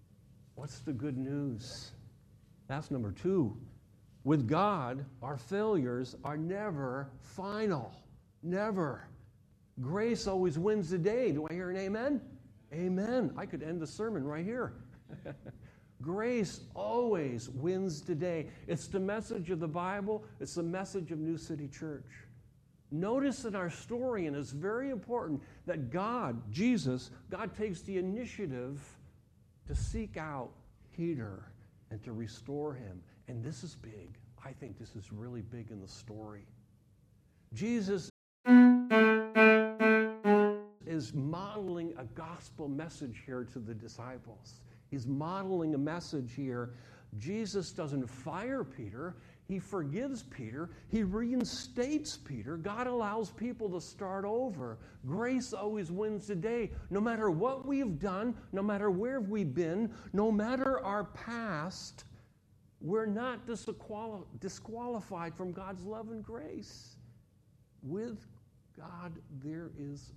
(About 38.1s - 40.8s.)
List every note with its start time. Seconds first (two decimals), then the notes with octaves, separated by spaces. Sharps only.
38.46 B3
38.91 A3
39.35 A3
39.80 A3
40.25 G#3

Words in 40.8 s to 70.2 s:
is modeling a gospel message here to the disciples. He's modeling a message here. Jesus doesn't fire Peter, he forgives Peter, he reinstates Peter. God allows people to start over. Grace always wins the day. No matter what we've done, no matter where we've been, no matter our past, we're not disqualified from God's love and grace. With God, there is